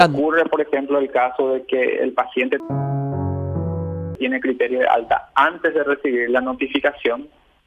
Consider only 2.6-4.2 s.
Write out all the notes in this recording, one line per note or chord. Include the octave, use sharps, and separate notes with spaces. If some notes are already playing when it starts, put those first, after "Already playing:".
Already playing: E4
C#3
F#2
E3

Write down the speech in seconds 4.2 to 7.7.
tiene criterio de alta antes de recibir la notificación